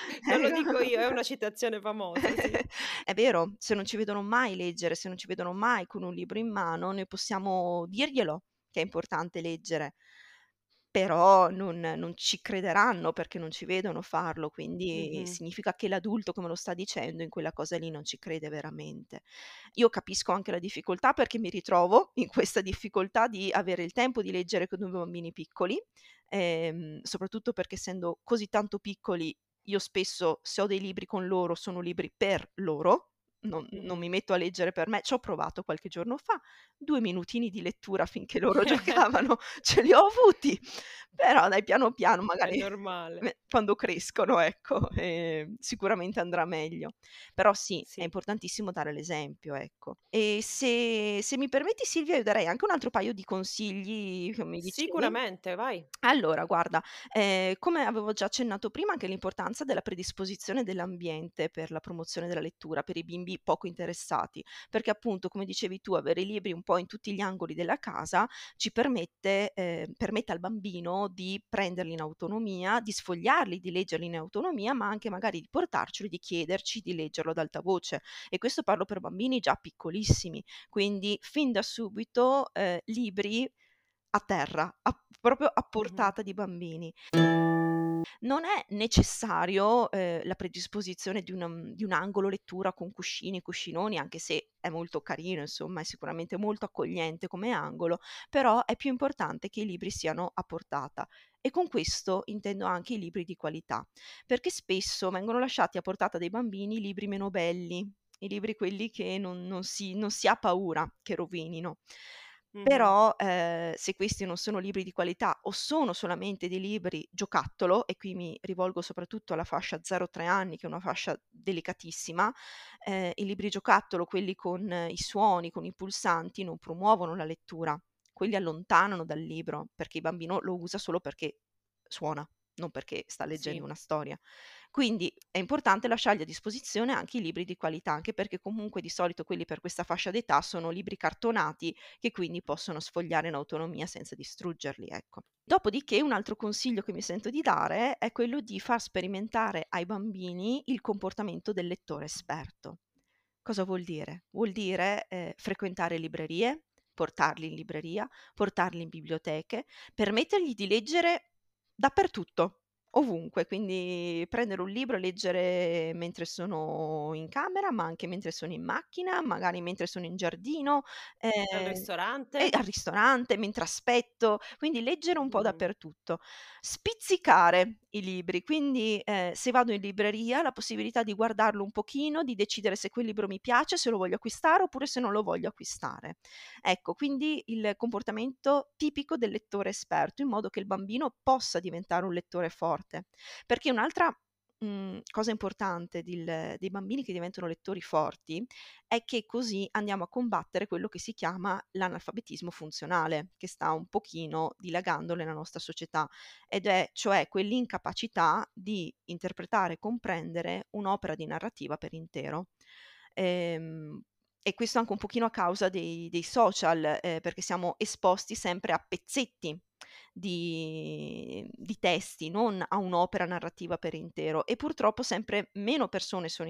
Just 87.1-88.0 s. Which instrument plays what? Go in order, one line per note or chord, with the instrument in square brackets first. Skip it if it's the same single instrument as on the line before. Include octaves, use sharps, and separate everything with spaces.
[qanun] E3 D5